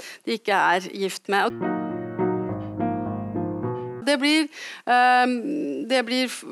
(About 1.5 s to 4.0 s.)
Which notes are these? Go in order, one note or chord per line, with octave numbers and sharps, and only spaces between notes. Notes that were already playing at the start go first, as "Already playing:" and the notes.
Already playing: A#2
F#3 A#3 D#4 F#4
A#2
F#3 A#3 D#4 F#4
G#1
G#2 F3 A#3
G#1
G#2 F3 A#3
B2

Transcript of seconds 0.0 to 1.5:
de ikke er gift med.